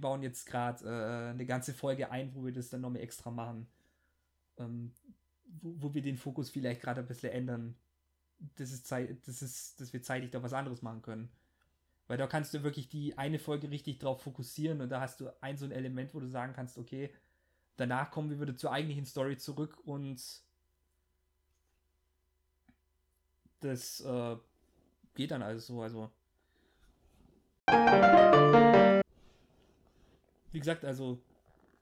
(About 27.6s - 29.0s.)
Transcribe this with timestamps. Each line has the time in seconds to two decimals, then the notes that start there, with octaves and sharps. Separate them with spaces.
27.68 G5
27.72 A#3 G#5
27.87 G5
27.92 G3
28.03 F5
28.13 F4 D#5
28.33 D3 D5
28.53 A#3
28.73 G3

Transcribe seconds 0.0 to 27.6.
bauen jetzt gerade äh, eine ganze Folge ein, wo wir das dann nochmal extra machen. Ähm, wo, wo wir den Fokus vielleicht gerade ein bisschen ändern. Das ist Zeit, das ist, dass wir zeitlich da was anderes machen können. Weil da kannst du wirklich die eine Folge richtig drauf fokussieren und da hast du ein so ein Element, wo du sagen kannst, okay, danach kommen wir wieder zur eigentlichen Story zurück und das äh, geht dann alles so, also